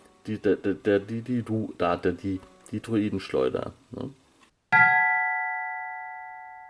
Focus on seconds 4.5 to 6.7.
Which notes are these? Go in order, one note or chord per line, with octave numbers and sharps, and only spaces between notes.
F#5 A5 F6 G#6 B6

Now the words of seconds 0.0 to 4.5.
die, der, der, die, die, du, da, der, die, die Druidenschleuder. Ne?